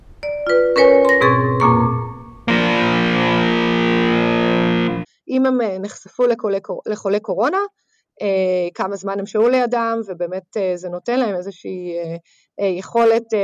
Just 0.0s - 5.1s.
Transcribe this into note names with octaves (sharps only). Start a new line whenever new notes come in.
D5
F4 B4
C#4 A#4 B4 C#5 G#5
C6 A#6
G#2 B2 C4 G#4 C#6 A6
F2 A#2 A#3 C#6
F3 A#3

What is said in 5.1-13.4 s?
אם הם נחשפו לחולי קורונה, כמה זמן הם שהו לידם, ובאמת זה נותן להם איזושהי יכולת